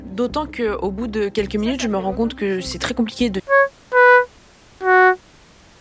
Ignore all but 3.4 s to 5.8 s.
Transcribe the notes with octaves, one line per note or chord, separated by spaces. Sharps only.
C#5
B4
F#4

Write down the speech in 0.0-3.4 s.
D'autant qu'au bout de quelques minutes, je me rends compte que c'est très compliqué de